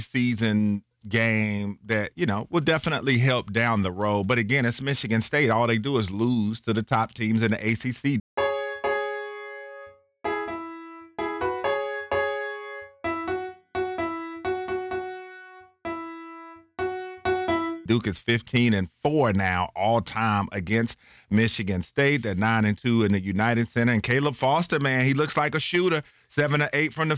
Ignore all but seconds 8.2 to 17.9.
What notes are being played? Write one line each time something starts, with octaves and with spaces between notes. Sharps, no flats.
G#4 C#5
G#4 C#5
E4 G#4
E4
E4 G#4
F#4 B4
G#4 C#5
G#4 C#5
E4
F#4
F#4
E4
F#4
F#4
F#4
E4
F#4
F#4
E4